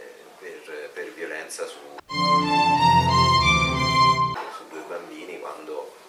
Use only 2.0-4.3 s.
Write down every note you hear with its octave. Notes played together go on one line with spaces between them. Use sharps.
F2 D3 F3 C6
A5
F2 C3 E3 A#5
C6
D2 C3 E3 D6
C6